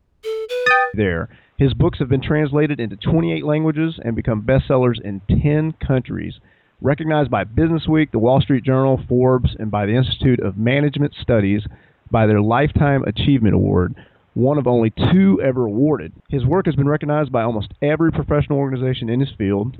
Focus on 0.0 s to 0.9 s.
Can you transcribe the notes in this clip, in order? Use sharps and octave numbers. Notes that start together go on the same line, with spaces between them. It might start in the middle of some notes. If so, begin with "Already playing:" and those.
A4
B4
G5 D#6 A6